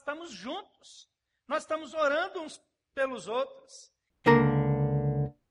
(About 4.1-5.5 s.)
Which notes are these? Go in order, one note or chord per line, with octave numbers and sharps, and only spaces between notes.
C#2 D3 A#3 A#4 A#5